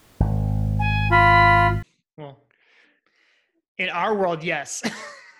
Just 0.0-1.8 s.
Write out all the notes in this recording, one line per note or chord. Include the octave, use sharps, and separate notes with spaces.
G#1
G#5
F4 B5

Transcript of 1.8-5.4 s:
Well, in our world, yes,